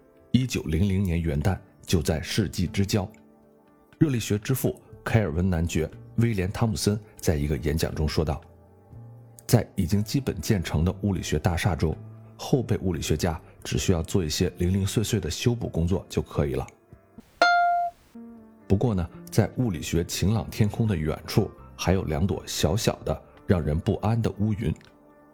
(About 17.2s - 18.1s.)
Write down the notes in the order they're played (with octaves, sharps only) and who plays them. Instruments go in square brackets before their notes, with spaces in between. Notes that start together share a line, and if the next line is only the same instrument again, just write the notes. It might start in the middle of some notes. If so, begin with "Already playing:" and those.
[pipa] F5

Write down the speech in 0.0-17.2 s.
一九零零年元旦就在世纪之交，热力学之父凯尔文男爵威廉汤姆森在一个演讲中说道：“在已经基本建成的物理学大厦中，后辈物理学家只需要做一些零零碎碎的修补工作就可以了。”